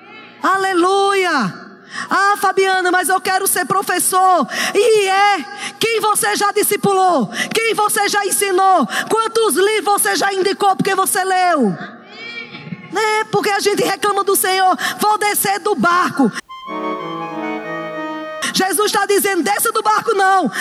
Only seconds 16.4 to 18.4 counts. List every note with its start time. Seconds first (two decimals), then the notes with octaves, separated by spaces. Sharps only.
16.50 C6
16.66 F#3 A3 D#4 C#6
16.82 C#6
16.98 E3 C6
17.21 G#5
17.31 A3 D#4
17.42 F#5
17.64 E3 D#5
17.95 D#4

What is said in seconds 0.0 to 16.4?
Aleluia! Ah, Fabiana, mas eu quero ser professor. E é quem você já discipulou, quem você já ensinou, quantos livros você já indicou porque você leu. É, porque a gente reclama do Senhor, vou descer do barco.